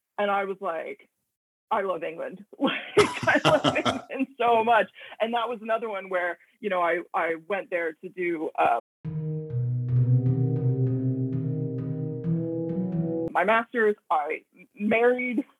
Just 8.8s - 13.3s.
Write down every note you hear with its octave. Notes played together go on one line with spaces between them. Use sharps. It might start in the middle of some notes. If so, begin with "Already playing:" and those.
D#3
B2
B2
C3
D#3
C3
C3
D#3
D#3
E3
F#3
E3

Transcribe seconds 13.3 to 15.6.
my master's. I married